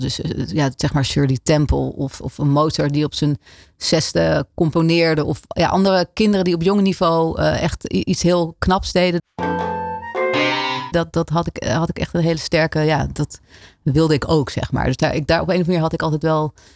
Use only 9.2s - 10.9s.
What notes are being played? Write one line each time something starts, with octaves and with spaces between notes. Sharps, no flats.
F2 D3 A#3 B4 A5 G6
F3 A3 G#4
A#5
F3 A3 A#3 F#4 C5
C3 D4 B4 D#5
A#5 B5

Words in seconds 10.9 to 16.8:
Dat, dat had, ik, had ik echt een hele sterke, ja, dat wilde ik ook, zeg maar. Dus daar, ik, daar op een of andere manier had ik altijd wel,